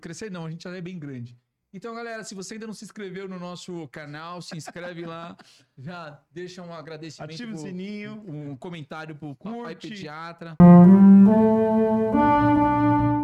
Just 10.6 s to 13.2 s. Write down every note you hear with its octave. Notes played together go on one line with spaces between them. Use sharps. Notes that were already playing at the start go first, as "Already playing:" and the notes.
Already playing: F3
G3
A3
D4
D4